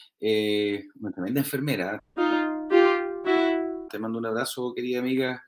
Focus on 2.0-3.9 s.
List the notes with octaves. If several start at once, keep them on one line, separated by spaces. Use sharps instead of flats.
D#4 F4
F4 G4
E4 F#4